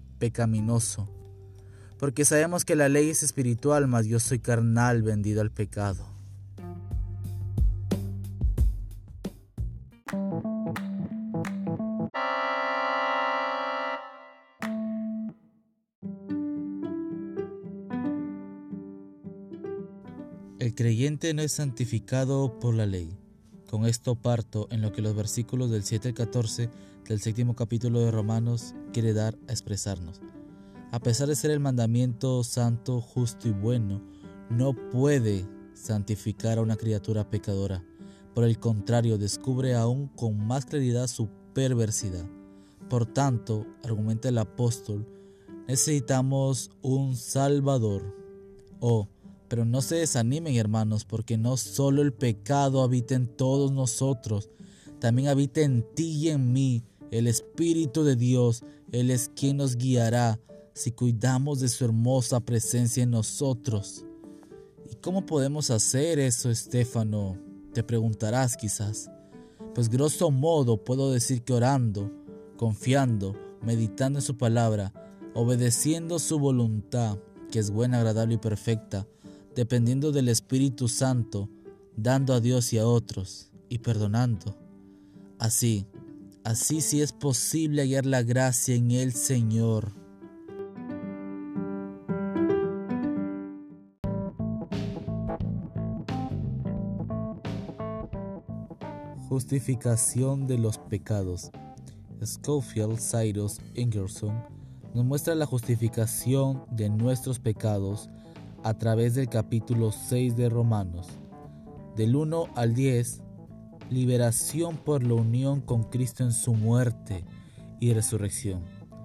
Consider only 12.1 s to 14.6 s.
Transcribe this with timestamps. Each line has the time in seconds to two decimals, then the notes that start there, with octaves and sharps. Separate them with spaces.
12.14 C4 C#4 D5 E5 A#5